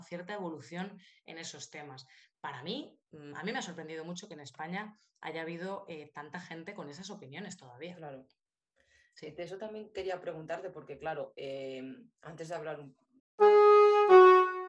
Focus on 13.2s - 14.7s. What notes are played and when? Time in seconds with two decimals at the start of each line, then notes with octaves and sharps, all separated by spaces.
13.40 G#4
14.09 F#4